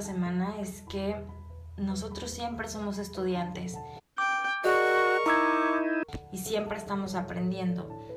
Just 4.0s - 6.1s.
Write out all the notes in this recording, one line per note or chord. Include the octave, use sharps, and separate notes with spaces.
G5 D6
F#4 G#4 A#4 D5 D#5 C#6
D#4 E4 A#5 D6 E6 G#6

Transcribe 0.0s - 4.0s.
semana es que nosotros siempre somos estudiantes